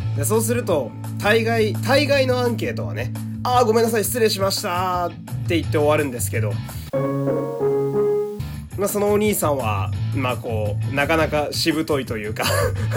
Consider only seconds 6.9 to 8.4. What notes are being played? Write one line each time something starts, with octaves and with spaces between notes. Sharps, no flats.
C#3 C#5
A#3 C#5
C#3 G#4
G#3 G#4